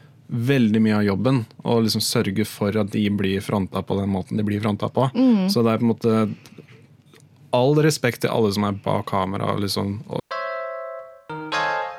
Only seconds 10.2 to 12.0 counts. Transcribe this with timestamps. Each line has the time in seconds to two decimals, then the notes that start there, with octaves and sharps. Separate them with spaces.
10.31 C5 C#5 E5
11.30 D#3 A#4
11.52 A4 C5 C#5 D#5 F5 G#5